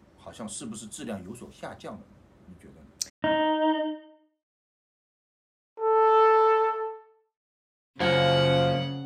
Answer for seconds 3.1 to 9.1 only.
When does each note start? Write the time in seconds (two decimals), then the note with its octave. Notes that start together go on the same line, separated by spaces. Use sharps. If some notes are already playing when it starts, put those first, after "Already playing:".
3.24 D#4
5.80 A4
8.00 F#2 C#3 F3 A#3 F#5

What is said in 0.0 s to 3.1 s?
好像是不是质量有所下降了？你觉得？